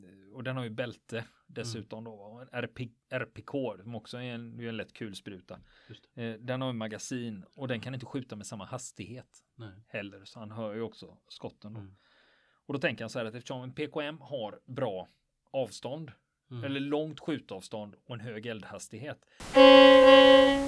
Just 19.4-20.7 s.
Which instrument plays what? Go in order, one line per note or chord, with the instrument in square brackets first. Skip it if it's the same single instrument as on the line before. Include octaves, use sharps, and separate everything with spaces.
[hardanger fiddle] C#4 [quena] C5
[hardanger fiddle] C#4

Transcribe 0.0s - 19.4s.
och den har ju bälte dessutom då. Och en RP, RPK som också är en, en lätt kulspruta. Eh, den har ju magasin och den kan inte skjuta med samma hastighet Nej. heller. Så han hör ju också skotten då. Mm. Och då tänker han så här att eftersom en PKM har bra avstånd Mm. eller långt skjutavstånd och en hög eldhastighet.